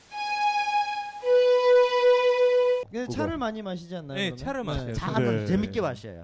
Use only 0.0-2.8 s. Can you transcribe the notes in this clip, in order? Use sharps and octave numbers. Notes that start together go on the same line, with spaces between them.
G#5
B4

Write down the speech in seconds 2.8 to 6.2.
근데 그거. 차를 많이 마시지 않나요? 네, 그러면? 차를 마셔요. 차는 네. 재밌게 마셔요.